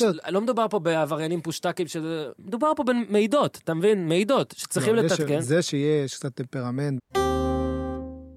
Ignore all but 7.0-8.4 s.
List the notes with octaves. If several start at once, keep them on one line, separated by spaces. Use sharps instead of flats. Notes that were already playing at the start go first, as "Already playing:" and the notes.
D#2 C4 G4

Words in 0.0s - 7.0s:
קונצרט. לא מדובר פה בעבריינים פושטקים שזה מדובר פה במעידות אתה מבין מעידות שצריכים לא, זה ש- לתתקן. זה שיש קצת טמפרמנט